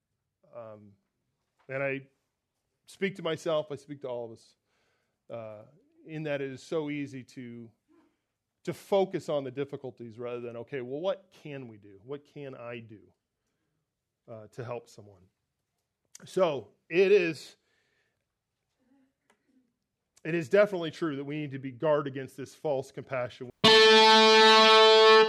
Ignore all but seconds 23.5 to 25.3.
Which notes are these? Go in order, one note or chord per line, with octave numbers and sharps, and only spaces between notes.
A3 A4